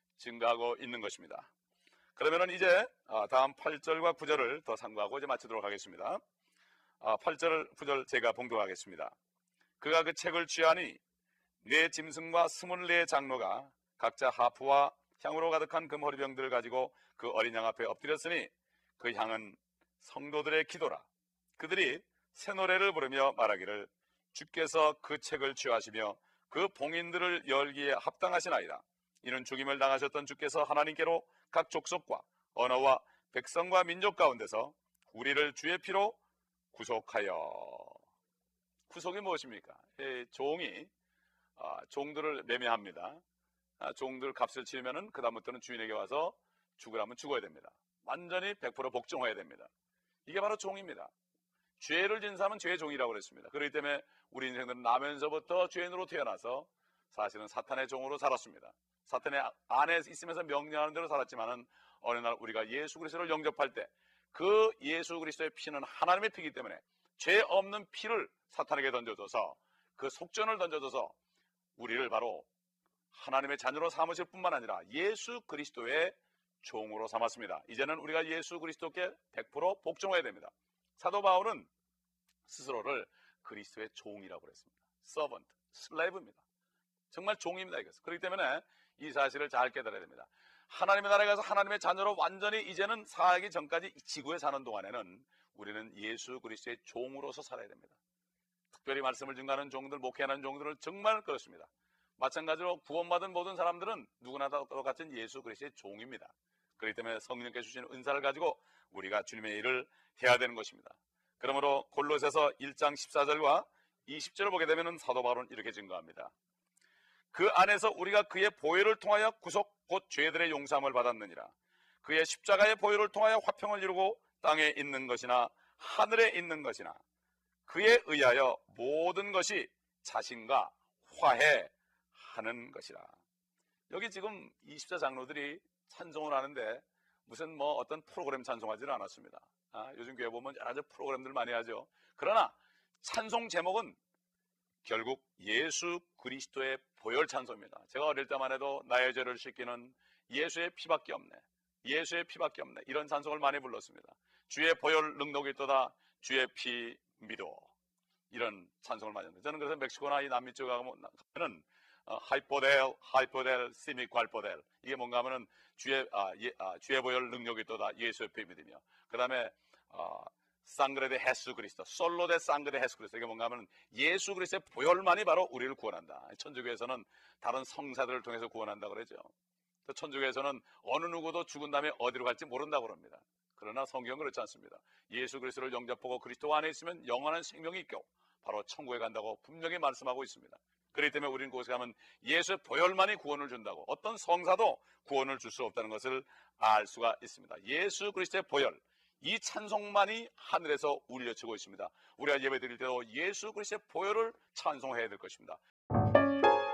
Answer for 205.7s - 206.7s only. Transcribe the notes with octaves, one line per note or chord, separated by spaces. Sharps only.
D#1 G#1
C#4 D5
G#4 A#4 C5 C#5 G#5 A5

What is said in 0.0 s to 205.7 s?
증가하고 있는 것입니다. 그러면 이제 아, 다음 8절과 9절을 더 상고하고 이제 마치도록 하겠습니다. 8절, 아, 9절 제가 봉독하겠습니다. 그가 그 책을 취하니 네 짐승과 스물네 장로가 각자 하프와 향으로 가득한 금 허리병들을 가지고 그 어린 양 앞에 엎드렸으니 그 향은 성도들의 기도라. 그들이 새 노래를 부르며 말하기를 주께서 그 책을 취하시며 그 봉인들을 열기에 합당하시나이다. 이는 죽임을 당하셨던 주께서 하나님께로 각 족속과 언어와 백성과 민족 가운데서 우리를 주의 피로 구속하여 구속이 무엇입니까? 종이 아, 종들을 매매합니다. 아, 종들 값을 치르면은 그 다음부터는 주인에게 와서 죽으라면 죽어야 됩니다. 완전히 100% 복종해야 됩니다. 이게 바로 종입니다. 죄를 진 사람은 죄의 종이라고 그랬습니다. 그렇기 때문에 우리 인생들은 나면서부터 죄인으로 태어나서 사실은 사탄의 종으로 살았습니다. 사탄의 안에 있으면서 명령하는 대로 살았지만은 어느 날 우리가 예수 그리스도를 영접할 때 그 예수 그리스도의 피는 하나님의 피이기 때문에 죄 없는 피를 사탄에게 던져줘서 그 속전을 던져줘서 우리를 바로 하나님의 자녀로 삼으실 뿐만 아니라 예수 그리스도의 종으로 삼았습니다. 이제는 우리가 예수 그리스도께 100% 복종해야 됩니다. 사도 바울은 스스로를 그리스도의 종이라고 그랬습니다. servant, slave입니다. 정말 종입니다. 이것은. 그렇기 때문에 이 사실을 잘 깨달아야 됩니다. 하나님의 나라에 가서 하나님의 자녀로 완전히 이제는 살기 전까지 지구에 사는 동안에는 우리는 예수 그리스도의 종으로서 살아야 됩니다. 특별히 말씀을 증가하는 종들, 목회하는 종들은 정말 그렇습니다. 마찬가지로 구원받은 모든 사람들은 누구나 다 똑같은 예수 그리스도의 종입니다. 그렇기 때문에 성령께 주신 은사를 가지고 우리가 주님의 일을 해야 되는 것입니다. 그러므로 골로새서 1장 14절과 20절을 보게 되면 사도 바울은 이렇게 증거합니다. 그 안에서 우리가 그의 보혈을 통하여 구속 곧 죄들의 용서함을 받았느니라. 그의 십자가의 보혈을 통하여 화평을 이루고 땅에 있는 것이나 하늘에 있는 것이나 그에 의하여 모든 것이 자신과 화해 하는 것이라. 여기 지금 20자 장로들이 찬송을 하는데 무슨 뭐 어떤 프로그램 찬송하지는 않았습니다. 아, 요즘 교회 보면 여러 가지 프로그램들 많이 하죠. 그러나 찬송 제목은 결국 예수 그리스도의 보혈 찬송입니다. 제가 어릴 때만 해도 나의 죄를 씻기는 예수의 피밖에 없네. 예수의 피밖에 없네. 이런 찬송을 많이 불렀습니다. 주의 보혈 능력이 있도다. 주의 피 믿어. 이런 찬송을 많이 합니다. 저는 그래서 멕시코나 이 남미 쪽에 가면 어, 하이포델, 하이포델, 시미괄포델 이게 뭔가 하면은 주의 아, 예, 아, 주의 보혈 능력이 있도다. 예수의 피 믿으며 그 다음에 어, 상그레데 헤스 그리스도, 솔로데 상그레 헤스 그리스도 이게 뭔가 하면 예수 그리스도의 보혈만이 바로 우리를 구원한다. 천주교에서는 다른 성사들을 통해서 구원한다 그러죠. 천주교에서는 어느 누구도 죽은 다음에 어디로 갈지 모른다고 그럽니다. 그러나 성경은 그렇지 않습니다. 예수 그리스도를 영접하고 그리스도 안에 있으면 영원한 생명이 있고 바로 천국에 간다고 분명히 말씀하고 있습니다. 그렇기 때문에 우리는 그곳에 가면 예수의 보혈만이 구원을 준다고 어떤 성사도 구원을 줄 수 없다는 것을 알 수가 있습니다. 예수 그리스도의 보혈, 이 찬송만이 하늘에서 울려치고 있습니다. 우리가 예배 드릴 때도 예수 그리스도의 보혈을 찬송해야 될 것입니다.